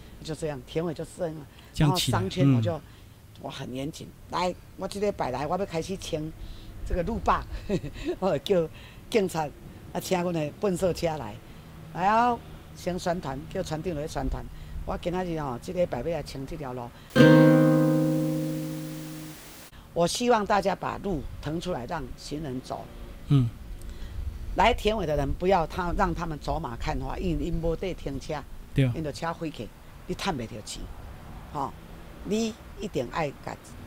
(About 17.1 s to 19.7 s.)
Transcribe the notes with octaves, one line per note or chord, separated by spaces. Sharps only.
D#3 B3 C4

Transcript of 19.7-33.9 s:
我希望大家把路腾出来，让行人走。嗯。来田尾的人不要他让他们走马看花，因因无地停车，对，因着车飞去，你赚袂着钱，吼，你一定爱甲